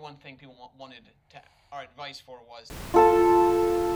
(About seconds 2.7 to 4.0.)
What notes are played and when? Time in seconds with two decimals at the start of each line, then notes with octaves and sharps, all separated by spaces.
2.94 F4 A4 A5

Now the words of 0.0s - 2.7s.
one thing people wanted to, our advice for was